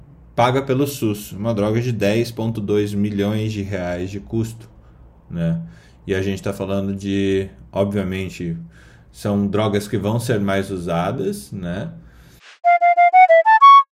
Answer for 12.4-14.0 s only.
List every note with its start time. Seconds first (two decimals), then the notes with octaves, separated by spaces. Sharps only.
12.65 F5
12.81 F5
12.97 F5
13.13 F#5
13.29 E5
13.45 A5
13.61 C#6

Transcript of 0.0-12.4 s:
paga pelo SUS, uma droga de 10,2 milhões de reais de custo, né? E a gente está falando de, obviamente, são drogas que vão ser mais usadas, né?